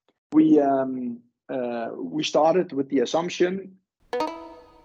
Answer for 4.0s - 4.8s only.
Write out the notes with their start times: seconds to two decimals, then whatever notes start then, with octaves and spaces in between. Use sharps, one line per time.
4.13 B3
4.20 D#4
4.27 E4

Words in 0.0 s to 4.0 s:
we um, uh, we started with the assumption